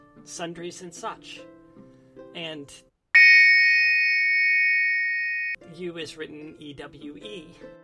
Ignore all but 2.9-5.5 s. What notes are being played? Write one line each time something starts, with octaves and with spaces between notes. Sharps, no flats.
A#6 C#7 D#7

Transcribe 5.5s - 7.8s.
"you" is written E W E.